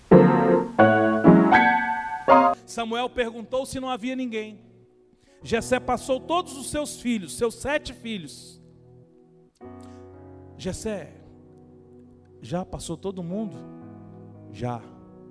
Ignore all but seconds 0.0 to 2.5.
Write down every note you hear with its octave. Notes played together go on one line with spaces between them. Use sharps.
D3 F3 F#3 A#3 C4
A2 C#5 F#5 F#6
F#3 G#3 C#4 E4
F#5 A5 G6 G#6 B6 C#7
C#5 D#5 F5 A#5 C6 D#6